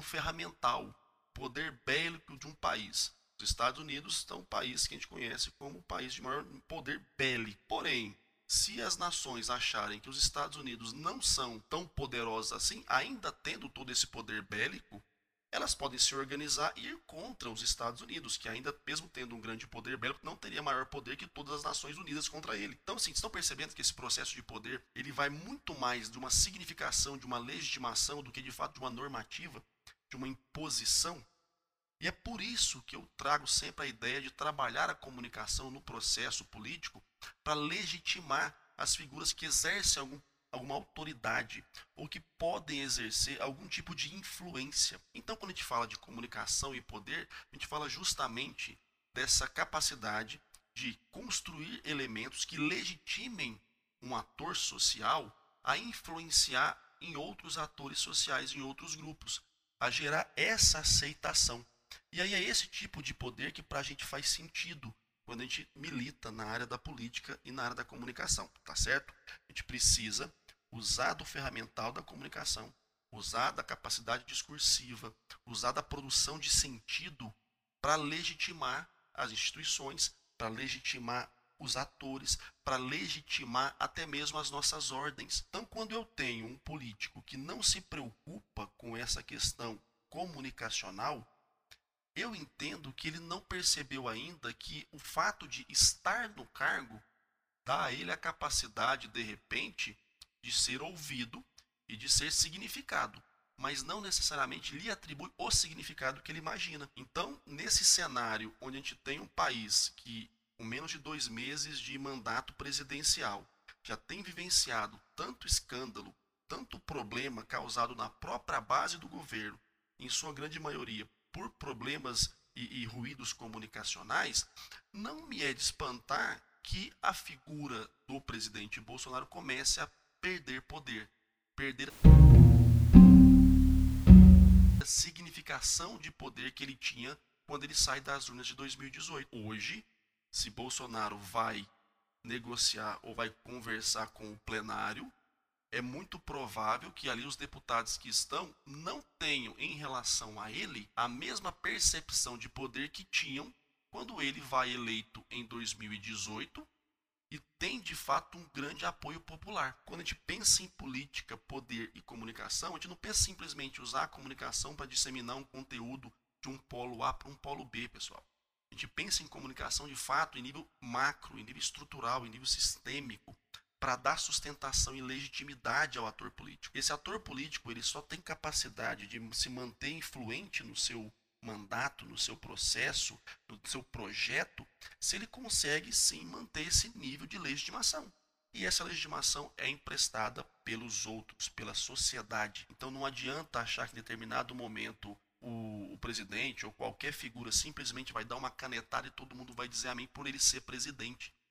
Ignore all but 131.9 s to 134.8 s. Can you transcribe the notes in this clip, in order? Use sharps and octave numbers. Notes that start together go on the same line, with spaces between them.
D1 C2 D#3
E2 A#2
D1 F#3 C4
A1 D#2 F#3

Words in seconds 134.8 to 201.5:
a significação de poder que ele tinha quando ele sai das urnas de 2018. Hoje, se Bolsonaro vai negociar ou vai conversar com o plenário, é muito provável que ali os deputados que estão não tenham em relação a ele a mesma percepção de poder que tinham quando ele vai eleito em 2018 e tem de fato um grande apoio popular. Quando a gente pensa em política, poder e comunicação, a gente não pensa simplesmente usar a comunicação para disseminar um conteúdo de um polo A para um polo B, pessoal. A gente pensa em comunicação de fato em nível macro, em nível estrutural, em nível sistêmico, para dar sustentação e legitimidade ao ator político. Esse ator político ele só tem capacidade de se manter influente no seu mandato, no seu processo, no seu projeto, se ele consegue sim manter esse nível de legitimação. E essa legitimação é emprestada pelos outros, pela sociedade. Então não adianta achar que em determinado momento o, o, presidente ou qualquer figura simplesmente vai dar uma canetada e todo mundo vai dizer amém por ele ser presidente.